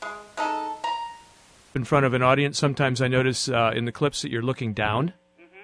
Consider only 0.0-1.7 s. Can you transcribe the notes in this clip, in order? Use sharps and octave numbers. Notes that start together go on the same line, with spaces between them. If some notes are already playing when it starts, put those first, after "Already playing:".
G#3
G#3 D#4 A4
A#5